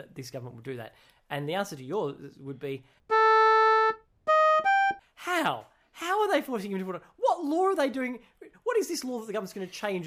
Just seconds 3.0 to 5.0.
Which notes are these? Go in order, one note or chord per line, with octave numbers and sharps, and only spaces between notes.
A4
D#5
G5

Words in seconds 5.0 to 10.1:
how? How are they forcing him to put on? What law are they doing? What is this law that the government's going to change